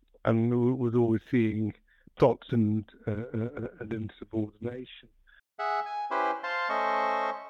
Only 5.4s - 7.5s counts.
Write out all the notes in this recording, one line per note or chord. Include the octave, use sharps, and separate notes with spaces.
G#4 E5 F#5
G#5
C#4 E4 G4 B4 C5
C5 F5 A5 C6
A3 C#4 C5 D#5 C#6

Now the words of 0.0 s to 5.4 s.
and was always seeing plots and, uh, uh and insubordination.